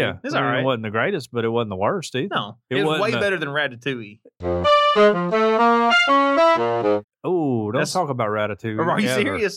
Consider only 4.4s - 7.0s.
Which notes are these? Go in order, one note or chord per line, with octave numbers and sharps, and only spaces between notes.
F2
D5
G#3
F3
A3
A#3
F5
C#4
E4
A#2
G#2